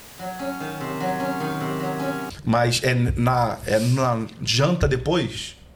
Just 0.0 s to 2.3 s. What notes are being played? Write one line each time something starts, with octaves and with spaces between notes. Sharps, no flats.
F#3
C#4
D#3
C3
F#3
C#4
D#3
C3
F#3
C#4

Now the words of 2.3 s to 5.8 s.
Mas é na, é na janta depois